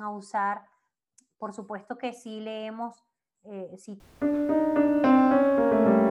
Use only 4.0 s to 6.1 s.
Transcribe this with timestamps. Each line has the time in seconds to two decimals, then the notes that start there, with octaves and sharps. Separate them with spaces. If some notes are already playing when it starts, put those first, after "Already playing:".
4.22 D4
4.49 D#4
4.76 D4
5.04 C4
5.31 C#4
5.58 A#3
5.71 A3
5.86 G3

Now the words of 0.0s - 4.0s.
a usar. Por supuesto que sí leemos, eh, si